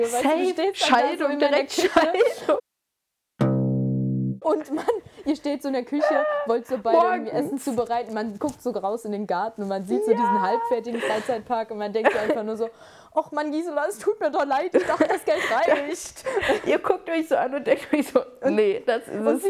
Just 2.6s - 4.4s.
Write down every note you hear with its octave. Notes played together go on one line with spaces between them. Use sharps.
C2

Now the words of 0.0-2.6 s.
Safe. du stehst dann da so Scheidung, direkt Scheidung.